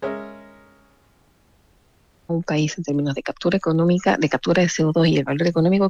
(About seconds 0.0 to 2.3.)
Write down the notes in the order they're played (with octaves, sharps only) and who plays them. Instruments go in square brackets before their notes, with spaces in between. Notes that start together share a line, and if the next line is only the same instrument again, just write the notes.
[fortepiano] G#3 C#4 A#4 E5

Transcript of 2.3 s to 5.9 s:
un país en términos de captura económica, de captura de CO2 y el valor económico